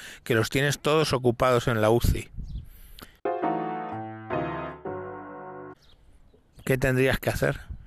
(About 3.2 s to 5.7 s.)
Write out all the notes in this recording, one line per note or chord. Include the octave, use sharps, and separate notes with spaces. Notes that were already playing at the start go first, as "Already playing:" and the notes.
F4 F#4 G#4 C5
E3 F#3 A3 D#4 F4 F#4
A2
D2 C3 E3 F4 D#5
G1 F#3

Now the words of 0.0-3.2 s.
que los tienes todos ocupados en la UCI.